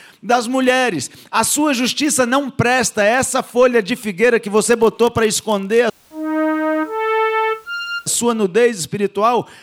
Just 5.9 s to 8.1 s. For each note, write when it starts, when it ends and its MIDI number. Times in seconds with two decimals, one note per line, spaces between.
6.13 6.82 63
6.86 7.52 69
7.66 7.98 89